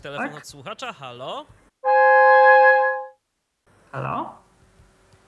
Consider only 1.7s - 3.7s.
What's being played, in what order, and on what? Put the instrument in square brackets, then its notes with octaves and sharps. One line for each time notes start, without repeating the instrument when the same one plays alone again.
[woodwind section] C5 G#5